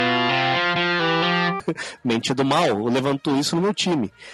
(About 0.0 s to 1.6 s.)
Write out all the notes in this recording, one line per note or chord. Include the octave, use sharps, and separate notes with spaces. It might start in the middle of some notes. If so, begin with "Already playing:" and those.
Already playing: B2 F4
C3
F3
F3
E3 G4
F3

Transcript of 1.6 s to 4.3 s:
mente do mal, levantou isso no meu time.